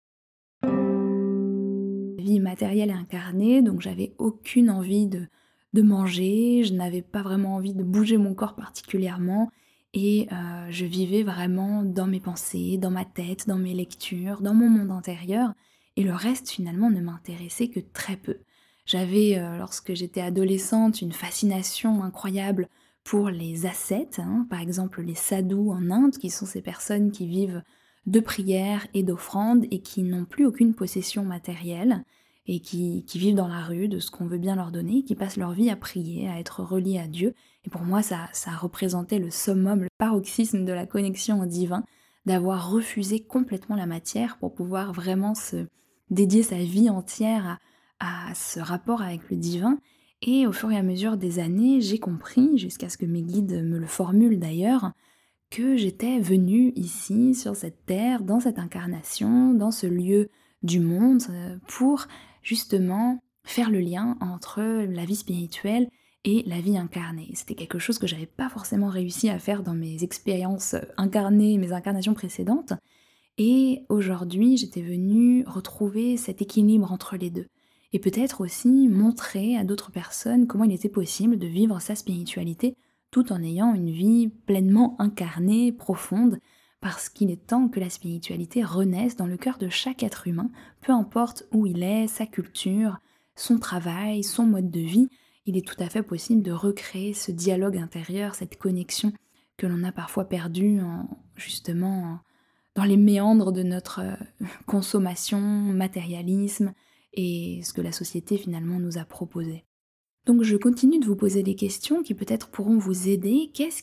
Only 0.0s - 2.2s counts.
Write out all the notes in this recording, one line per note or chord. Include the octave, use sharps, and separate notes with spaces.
G3 C4